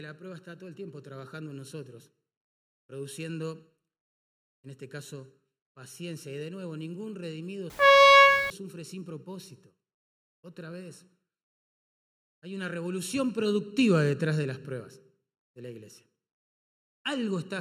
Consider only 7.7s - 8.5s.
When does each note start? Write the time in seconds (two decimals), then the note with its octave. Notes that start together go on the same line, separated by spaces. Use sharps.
7.81 C#5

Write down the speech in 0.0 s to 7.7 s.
la prueba está todo el tiempo trabajando en nosotros, produciendo, en este caso, paciencia. Y de nuevo, ningún redimido